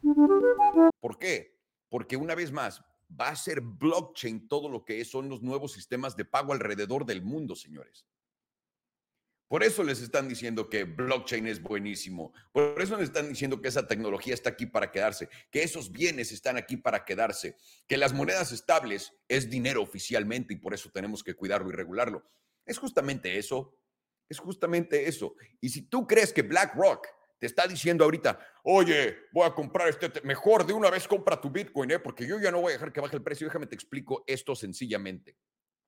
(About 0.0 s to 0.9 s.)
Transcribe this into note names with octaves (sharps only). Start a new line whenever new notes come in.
D4
D4
G4
B4
G#5
E4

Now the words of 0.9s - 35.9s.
¿Por qué? Porque una vez más, va a ser blockchain todo lo que son los nuevos sistemas de pago alrededor del mundo, señores. Por eso les están diciendo que blockchain es buenísimo. Por eso les están diciendo que esa tecnología está aquí para quedarse, que esos bienes están aquí para quedarse, que las monedas estables es dinero oficialmente y por eso tenemos que cuidarlo y regularlo. Es justamente eso. Es justamente eso. Y si tú crees que BlackRock te está diciendo ahorita, oye, voy a comprar este, mejor de una vez compra tu Bitcoin, ¿eh? porque yo ya no voy a dejar que baje el precio. Déjame te explico esto sencillamente.